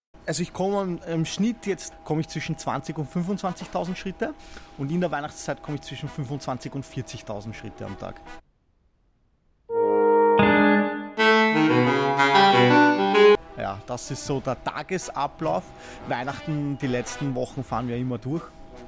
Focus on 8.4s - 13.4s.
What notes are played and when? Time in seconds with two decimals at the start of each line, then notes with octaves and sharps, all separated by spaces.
9.71 G#2 A#4
10.39 G#3 D4
11.18 A3
11.54 D#3
11.69 B2
11.85 C#3
12.18 C#3
12.34 G3
12.53 B2
12.70 D4
12.97 G3
13.14 G#3